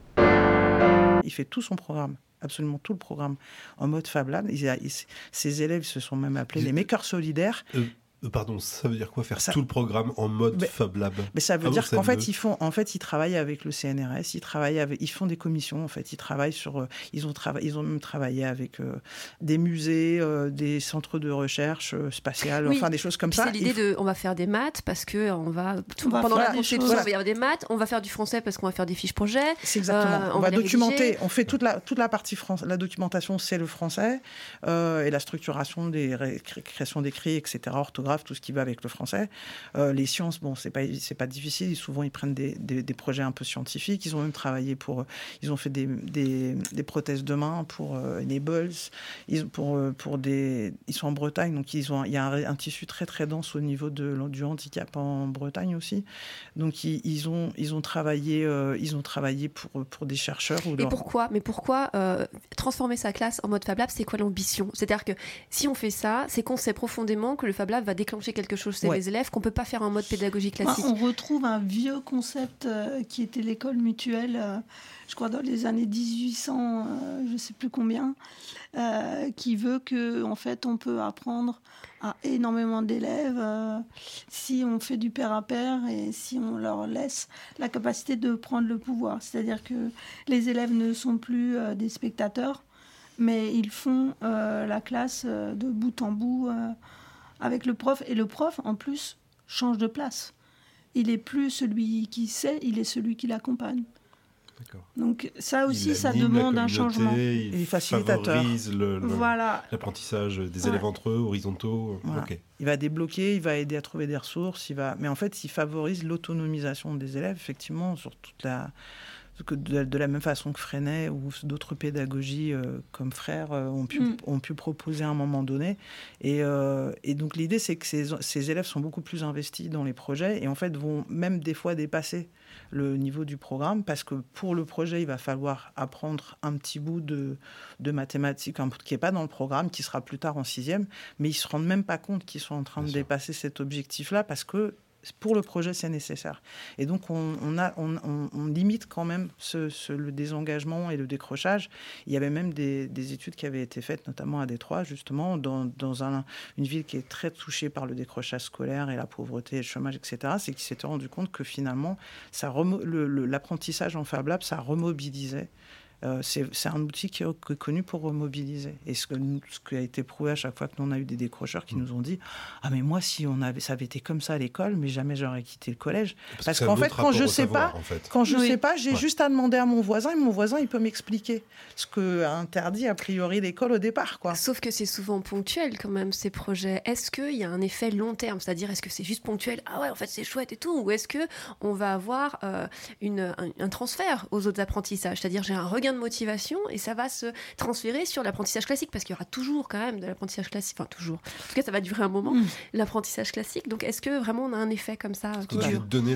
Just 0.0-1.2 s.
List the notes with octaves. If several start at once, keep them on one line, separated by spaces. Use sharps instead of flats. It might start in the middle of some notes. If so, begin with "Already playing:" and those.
G1 F2 D3 A3 D4
G2 F3 D4 F4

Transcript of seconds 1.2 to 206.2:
Il fait tout son programme, absolument tout le programme, en mode Fab Lab. Il a- il- ses élèves se sont même appelés les makers solidaires. Euh, pardon, ça veut dire quoi faire Ça- tout le programme en mode Mais- Fab Lab? Mais ça veut Ah dire qu'en me- fait, ils font, en fait, ils travaillent avec le CNRS, ils travaillent avec, ils font des commissions. En fait, ils travaillent sur, euh, ils ont travaillé, ils ont même travaillé avec euh, des musées, euh, des centres de recherche euh, spatiale, Oui. enfin des choses comme Puis ça. C'est l'idée de, on va faire des maths parce que on va tout- On va pendant faire la des conception, choses. il va avoir des maths. On va faire du français parce qu'on va faire des fiches projets. C'est exactement. Euh, on, on va, documenter. rédiger. On fait toute la toute la partie France. La documentation, c'est le français euh, et la structuration des ré- cré- création d'écrits, etc. Orthographe, tout ce qui va avec le français. Euh, les sciences, bon, c'est pas c'est pas difficile. Souvent, ils prennent des, des, des projets un peu scientifiques. Ils ont même travaillé pour. Ils ont fait des des, des prothèses de main pour euh, Enables. Ils pour euh, pour des. Ils sont en Bretagne, donc ils ont. Il y a un, un tissu très très dense au niveau de du handicap en Bretagne aussi. Donc ils, ils ont ils ont travaillé euh, ils ont travaillé pour pour des chercheurs ou Et leur- pourquoi Mais pourquoi euh, transformer sa classe en mode Fab Lab C'est quoi l'ambition? C'est-à-dire que si on fait ça, c'est qu'on sait profondément que le Fab Lab va déclencher quelque chose chez Ouais. les élèves qu'on peut pas faire en mode pédagogie classique. on retrouve un vieux concept euh, qui était l'école mutuelle, euh, je crois dans les années 1800, euh, je sais plus combien, euh, qui veut que en fait on peut apprendre à énormément d'élèves euh, si on fait du pair à pair et si on leur laisse la capacité de prendre le pouvoir. C'est-à-dire que les élèves ne sont plus euh, des spectateurs, mais ils font euh, la classe euh, de bout en bout euh, avec le prof et le prof en plus change de place. Il est plus celui qui sait, il est celui qui l'accompagne. D'accord. Donc ça aussi, ça demande un changement. Il Et facilitateur. favorise le- le- Voilà. l'apprentissage des Ouais. élèves entre eux, horizontaux. Voilà. Ok. Il va débloquer, il va aider à trouver des ressources, il va... mais en fait, il favorise l'autonomisation des élèves, effectivement, sur toute la... que De, de la même façon que Freinet ou d'autres pédagogies euh, comme Frères euh, ont, pu, Mm. ont pu proposer à un moment donné. Et, euh, et donc l'idée, c'est que ces, ces élèves sont beaucoup plus investis dans les projets et en fait vont même des fois dépasser le niveau du programme parce que pour le projet, il va falloir apprendre un petit bout de, de mathématiques qui n'est pas dans le programme, qui sera plus tard en sixième, mais ils se rendent même pas compte qu'ils sont en train Bien de sûr. dépasser cet objectif-là parce que pour le projet, c'est nécessaire. Et donc, on, limite quand même le désengagement et le décrochage. Il y avait même des, des études qui avaient été faites, notamment à Détroit, justement, dans, dans un- une ville qui est très touchée par le décrochage scolaire et la pauvreté, le chômage, etc. C'est qu'ils s'étaient rendu compte que finalement, l'apprentissage en Fab Lab, ça remobilisait. Euh, c'est un outil qui est connu pour remobiliser. Et ce, que, nous- ce qui a été prouvé à chaque fois que nous on a eu des décrocheurs qui nous ont dit Ah, mais moi, si on avait, ça avait été comme ça à l'école, mais jamais j'aurais quitté le collège. Parce, qu'en fait, quand je sais savoir, pas, en fait. quand je Oui. sais pas, j'ai Ouais. juste à demander à mon voisin et mon voisin, il peut m'expliquer ce que a interdit a priori l'école au départ, quoi. Sauf que c'est souvent ponctuel quand même ces projets. Est-ce qu'il y a un effet long terme? C'est-à-dire est-ce que c'est juste ponctuel? Ah ouais, en fait c'est chouette et tout Ou est-ce que on va avoir euh, une, un, un transfert aux autres apprentissages? C'est-à-dire j'ai un regain de motivation et ça va se transférer sur l'apprentissage classique parce qu'il y aura toujours quand même de l'apprentissage classique. Enfin toujours. En tout cas ça va durer un moment Mm. l'apprentissage classique. Donc est-ce que vraiment on a un effet comme ça qui Vous avez dure donné